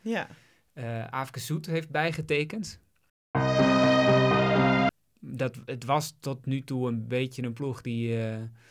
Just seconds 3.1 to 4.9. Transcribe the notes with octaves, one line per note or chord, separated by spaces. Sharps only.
C2 D#5
C3 G3
C2
C3 G3
C2 F5
C3 G3